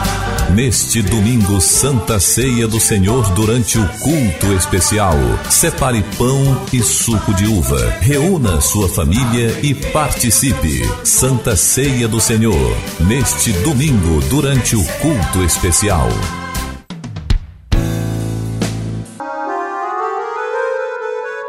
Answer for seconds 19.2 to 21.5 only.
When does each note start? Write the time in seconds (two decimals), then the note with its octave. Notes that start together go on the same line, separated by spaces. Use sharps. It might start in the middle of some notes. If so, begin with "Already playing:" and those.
Already playing: C#4 D#4
19.46 F4 G4
19.82 F#4 G#4
19.99 G4 A4
20.17 G#4 A#4
20.35 A4 B4
20.52 A#4 C5
20.76 A4 B4
21.00 A4 B4
21.23 B4 C#5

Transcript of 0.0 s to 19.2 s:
Neste domingo, Santa Ceia do Senhor durante o culto especial. Separe pão e suco de uva. Reúna sua família e participe. Santa Ceia do Senhor. Neste domingo, durante o culto especial.